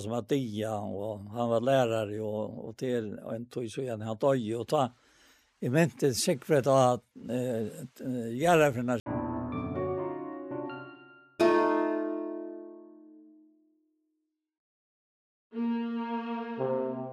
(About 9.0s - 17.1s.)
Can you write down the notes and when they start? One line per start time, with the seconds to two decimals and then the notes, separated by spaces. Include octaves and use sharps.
9.06 E1 A#1 C3 D4 E4
9.52 F#2 D3 D6
9.74 C#4 F#4 C#5
9.98 D#4 F4
10.51 C3 D4 F4
10.70 F6
11.40 A3 D#4 F4
15.55 A#3
16.59 C3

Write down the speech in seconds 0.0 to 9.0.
som hade dia och han var lärare och, och till en tog så igen han dog och ta Jeg mente sikkert at Gjerrefinna